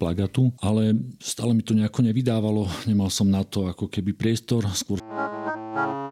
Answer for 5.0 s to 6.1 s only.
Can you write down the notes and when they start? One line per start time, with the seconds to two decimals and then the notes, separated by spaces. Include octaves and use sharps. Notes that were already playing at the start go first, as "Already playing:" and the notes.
Already playing: A2
5.09 G#3
5.17 C#4
5.31 A2
5.46 D#4
5.53 A2
5.75 C#3 C#4